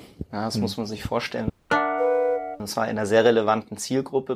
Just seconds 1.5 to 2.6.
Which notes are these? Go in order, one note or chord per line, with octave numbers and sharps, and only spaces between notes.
D4 A#4 E5 F#5
B4